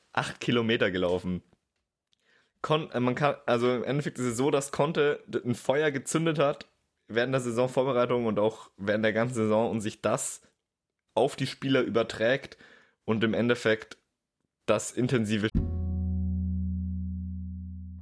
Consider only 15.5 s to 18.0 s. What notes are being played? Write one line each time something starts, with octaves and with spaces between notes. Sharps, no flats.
E2 F#3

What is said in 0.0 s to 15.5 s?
acht Kilometer gelaufen. Kon äh, man kann, also im Endeffekt ist es so, dass Conte ein Feuer gezündet hat während der Saisonvorbereitung und auch während der ganzen Saison und sich das auf die Spieler überträgt und im Endeffekt das intensive